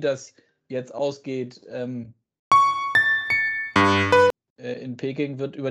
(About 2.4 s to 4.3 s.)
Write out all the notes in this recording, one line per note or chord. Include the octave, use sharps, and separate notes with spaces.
C#6
A6
C#7
G2
B4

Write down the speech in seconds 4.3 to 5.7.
äh, in Peking, wird über